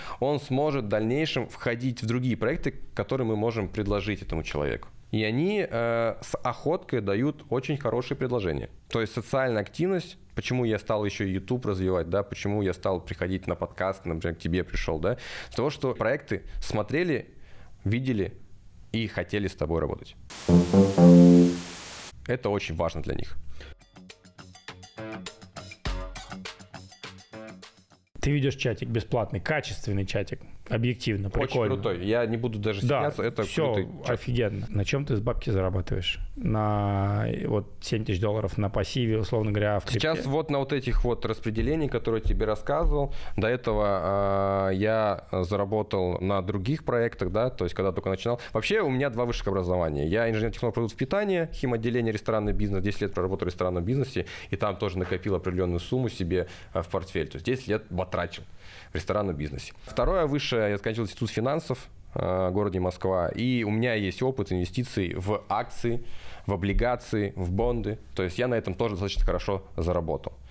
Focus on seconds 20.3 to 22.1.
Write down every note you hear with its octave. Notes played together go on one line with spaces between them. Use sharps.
F2
G2
F2